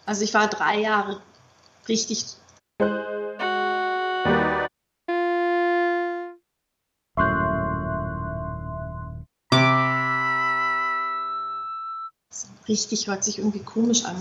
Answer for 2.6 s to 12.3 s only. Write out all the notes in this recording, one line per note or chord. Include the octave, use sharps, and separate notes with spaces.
G#3 C5 F#6
F#4
D#2 G3 A#3 D#4 B4 D5
F4
D#1 F#2 A2 E5 C6 C#6 F#6 G6
C3 B5 D6 E6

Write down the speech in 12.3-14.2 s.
richtig hört sich irgendwie komisch an.